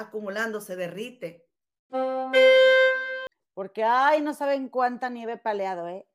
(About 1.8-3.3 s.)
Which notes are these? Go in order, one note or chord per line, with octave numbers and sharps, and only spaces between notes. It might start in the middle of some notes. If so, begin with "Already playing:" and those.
C4
C5